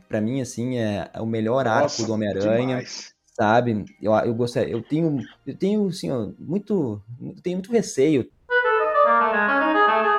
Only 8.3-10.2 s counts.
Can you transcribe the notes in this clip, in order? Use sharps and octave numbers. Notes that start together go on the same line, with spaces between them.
B4
A4
D#5
D5
A#3
A3
G#3
C#4
D#4
G#4
A3
G#4